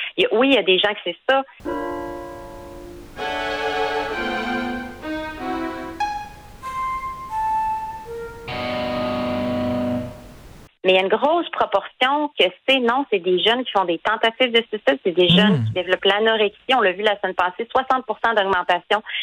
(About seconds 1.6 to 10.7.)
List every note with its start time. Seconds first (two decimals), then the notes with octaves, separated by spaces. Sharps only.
1.65 D4 F4 A#4 C#5 B5
3.17 D4 A4 C#5 E5 F#5 G#5
4.11 A3 B3 F4 C5 F#5 G5
5.01 D#4
5.39 C4 E4 F#4
6.00 G#5
6.63 C6
7.30 A5
8.06 A#4
8.48 G2 B2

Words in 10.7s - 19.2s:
Mais il y a une grosse proportion que c'est non, c'est des jeunes qui font des tentatives de suicide, c'est des jeunes qui développent l'anorexie. On l'a vu la semaine passée, 60% d'augmentation